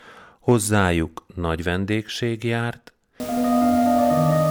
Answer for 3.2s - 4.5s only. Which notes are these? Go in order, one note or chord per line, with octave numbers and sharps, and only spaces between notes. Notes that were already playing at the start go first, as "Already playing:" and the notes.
Already playing: B3 D#5
F5
B3
D#5
D4 F5
F5
D4 D#5
D5
D#3 D#5
D5
D#5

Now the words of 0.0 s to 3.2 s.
hozzájuk nagy vendégség járt,